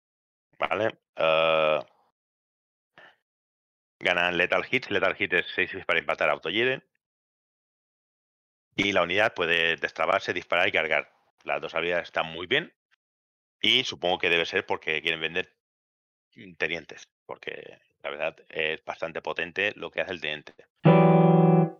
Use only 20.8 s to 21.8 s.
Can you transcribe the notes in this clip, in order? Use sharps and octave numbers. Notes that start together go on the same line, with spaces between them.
E3 F#3 G4 B4 D5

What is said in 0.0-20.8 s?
¿Vale? Uh, ganan Lethal Hits. Lethal Hit es 6 para empatar auto Y la unidad puede destrabarse, disparar y cargar. Las dos habilidades están muy bien. Y supongo que debe ser porque quieren vender tenientes. Porque la verdad es bastante potente lo que hace el teniente.